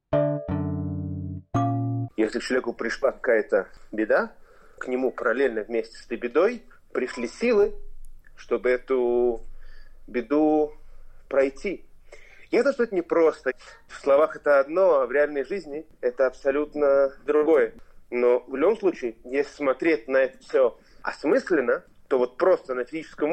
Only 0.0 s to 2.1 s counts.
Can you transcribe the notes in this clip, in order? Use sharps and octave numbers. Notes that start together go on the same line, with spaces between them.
D3 A4 D5 E5
F#2 D3
A#2 C#4 F5 D6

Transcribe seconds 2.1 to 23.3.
Если человеку пришла какая-то беда, к нему параллельно вместе с этой бедой пришли силы, чтобы эту беду пройти. Ясно, что это непросто. В словах это одно, а в реальной жизни это абсолютно другое. Но в любом случае, если смотреть на это все осмысленно, то вот просто на физическом